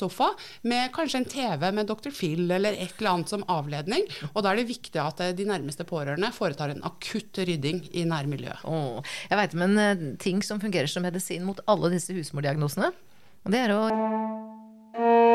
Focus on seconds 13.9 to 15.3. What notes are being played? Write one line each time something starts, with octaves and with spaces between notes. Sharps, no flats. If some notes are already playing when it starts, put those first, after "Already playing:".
Already playing: A3
A#3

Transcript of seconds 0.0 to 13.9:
sofa, med kanskje en TV med Dr. Phil eller et eller annet som avledning. Og da er det viktig at eh, de nærmeste pårørende foretar en akutt rydding i nærmiljøet. Åh, jeg veit om en eh, ting som fungerer som medisin mot alle disse husmordiagnosene. Og det er å